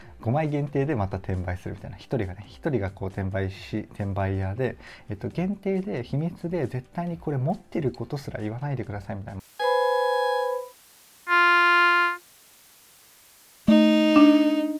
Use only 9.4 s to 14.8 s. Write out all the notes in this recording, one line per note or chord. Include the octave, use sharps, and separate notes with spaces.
B4 C5 G#5 B5
F4
A3 D#4
D4